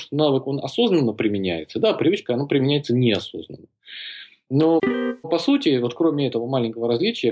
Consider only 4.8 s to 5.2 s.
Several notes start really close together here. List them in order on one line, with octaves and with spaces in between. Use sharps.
G4 B3 A#4 C5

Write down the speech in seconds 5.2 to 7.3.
по сути, вот кроме этого маленького различия,